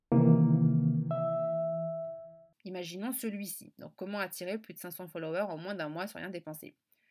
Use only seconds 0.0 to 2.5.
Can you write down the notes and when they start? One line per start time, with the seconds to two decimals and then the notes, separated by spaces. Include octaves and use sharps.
0.12 C3 D#3 E3 A#3
1.11 E5